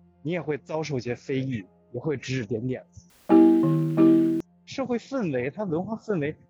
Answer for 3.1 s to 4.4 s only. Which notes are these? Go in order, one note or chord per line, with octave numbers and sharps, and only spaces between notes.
G3 B3 E4 G4
D#3
G3 B3 E4 G4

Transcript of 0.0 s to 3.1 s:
你也会遭受一些非议，也会指指点点。